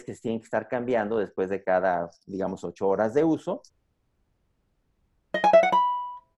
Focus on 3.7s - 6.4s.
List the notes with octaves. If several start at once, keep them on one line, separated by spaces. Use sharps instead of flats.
D#5
G#5
E5
F#5
B5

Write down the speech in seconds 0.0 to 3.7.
que se tienen que estar cambiando después de cada, digamos, ocho horas de uso.